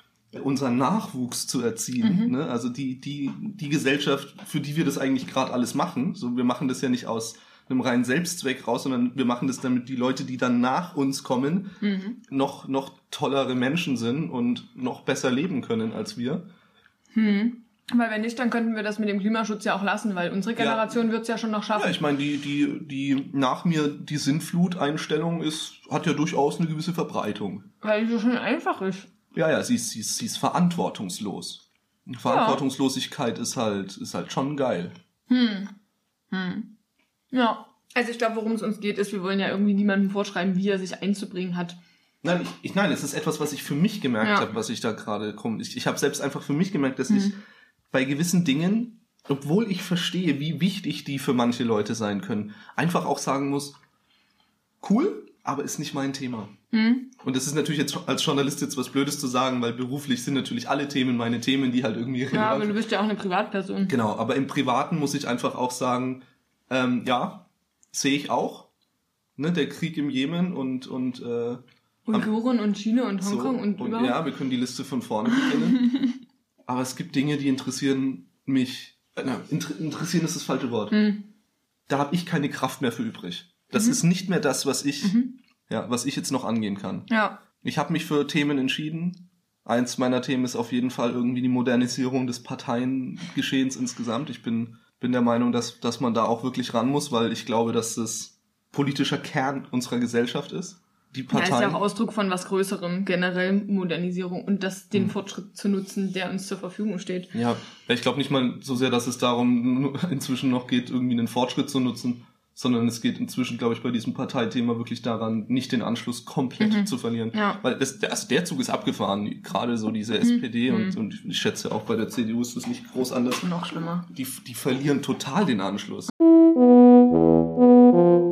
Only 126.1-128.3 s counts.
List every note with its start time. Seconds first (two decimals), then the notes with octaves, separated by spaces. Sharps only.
126.20 E4
126.56 B3
127.12 E2
127.58 B3
127.93 F3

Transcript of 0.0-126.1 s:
unseren Nachwuchs zu erziehen. Mhm. Ne? Also die, die, die Gesellschaft, für die wir das eigentlich gerade alles machen. So, wir machen das ja nicht aus einem reinen Selbstzweck raus, sondern wir machen das damit die Leute, die dann nach uns kommen, mhm. noch, noch tollere Menschen sind und noch besser leben können als wir. Hm. Weil wenn nicht, dann könnten wir das mit dem Klimaschutz ja auch lassen, weil unsere Generation ja. wird es ja schon noch schaffen. Ja, ich meine, die, die, die nach mir die Sintflut-Einstellung ist, hat ja durchaus eine gewisse Verbreitung. Weil sie so schön einfach ist. Ja, ja, sie ist, sie ist, sie ist verantwortungslos. Verantwortungslosigkeit ja. ist halt, ist halt schon geil. Hm. Hm. Ja. Also ich glaube, worum es uns geht, ist, wir wollen ja irgendwie niemandem vorschreiben, wie er sich einzubringen hat. Nein, ich, ich nein, es ist etwas, was ich für mich gemerkt ja. habe, was ich da gerade komme. Ich, ich habe selbst einfach für mich gemerkt, dass mhm. ich bei gewissen Dingen, obwohl ich verstehe, wie wichtig die für manche Leute sein können, einfach auch sagen muss, cool, aber ist nicht mein Thema. Mhm. Und das ist natürlich jetzt als Journalist jetzt was Blödes zu sagen, weil beruflich sind natürlich alle Themen meine Themen, die halt irgendwie. Ja, aber du bist ja auch eine Privatperson. Genau, aber im Privaten muss ich einfach auch sagen, ähm, ja, sehe ich auch. Ne, der Krieg im Jemen und und äh, Uiguren und China und Hongkong so, und, und überhaupt. Ja, wir können die Liste von vorne beginnen. aber es gibt Dinge, die interessieren mich. Äh, na, inter interessieren ist das falsche Wort. Mhm. Da habe ich keine Kraft mehr für übrig. Das mhm. ist nicht mehr das, was ich, mhm. ja, was ich jetzt noch angehen kann. Ja. Ich habe mich für Themen entschieden. Eins meiner Themen ist auf jeden Fall irgendwie die Modernisierung des Parteiengeschehens insgesamt. Ich bin bin der Meinung, dass, dass man da auch wirklich ran muss, weil ich glaube, dass das politischer Kern unserer Gesellschaft ist. Die Parteien. Ja, ist ja auch Ausdruck von was Größerem, generell Modernisierung und das, den hm. Fortschritt zu nutzen, der uns zur Verfügung steht. Ja, ich glaube nicht mal so sehr, dass es darum inzwischen noch geht, irgendwie einen Fortschritt zu nutzen, sondern es geht inzwischen, glaube ich, bei diesem Parteithema wirklich daran, nicht den Anschluss komplett mhm. zu verlieren. Ja. Weil das, also der Zug ist abgefahren, gerade so diese mhm. SPD und, mhm. und ich schätze auch bei der CDU ist das nicht groß anders. Noch schlimmer. Die, die verlieren total den Anschluss.